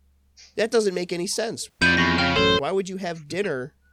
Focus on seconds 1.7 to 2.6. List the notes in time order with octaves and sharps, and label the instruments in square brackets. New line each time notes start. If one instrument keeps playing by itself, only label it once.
[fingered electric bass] F2 [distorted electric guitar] E4 D5 [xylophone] G6 C#7 D#7
[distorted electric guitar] E2 [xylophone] B5 C#6 A#6
[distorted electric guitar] C#3 [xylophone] G5 F6
[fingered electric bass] A1 F#2 [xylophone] A4 C#5 F7 [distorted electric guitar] C5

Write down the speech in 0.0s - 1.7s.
That doesn't make any sense.